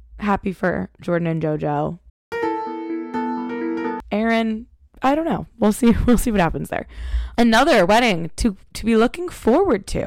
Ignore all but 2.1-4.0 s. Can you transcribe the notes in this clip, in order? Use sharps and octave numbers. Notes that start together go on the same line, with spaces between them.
A#4
E4 A4
B3
E4
B3 A4
G3
A#4
E4
A#4
B3 A4